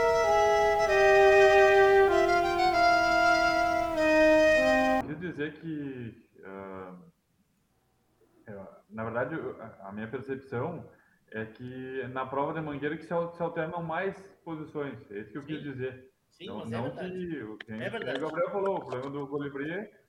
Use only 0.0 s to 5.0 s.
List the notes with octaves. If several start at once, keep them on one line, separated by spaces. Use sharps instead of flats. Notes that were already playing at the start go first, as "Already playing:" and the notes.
Already playing: A#4 E5
G#4
E5
G4 D#5
F4 E5
F5
G5
F#5
E4 F5
D#4 D#5
C4